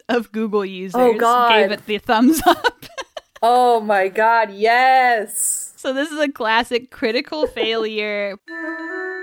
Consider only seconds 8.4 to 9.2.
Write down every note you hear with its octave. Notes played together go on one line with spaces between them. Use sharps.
E4 A6
D#4
E4
A6
F#4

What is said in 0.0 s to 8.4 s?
of google users Oh, gave it the thumbs up. Oh my god. Yes So this is a classic critical failure,